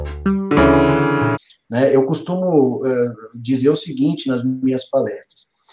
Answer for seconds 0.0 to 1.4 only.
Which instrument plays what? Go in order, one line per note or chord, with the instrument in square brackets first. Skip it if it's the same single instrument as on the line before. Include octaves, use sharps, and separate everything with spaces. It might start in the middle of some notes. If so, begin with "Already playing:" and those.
Already playing: [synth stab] D2
G3
[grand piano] D3
[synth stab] D2 [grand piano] C#3 E3
[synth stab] D3
A#2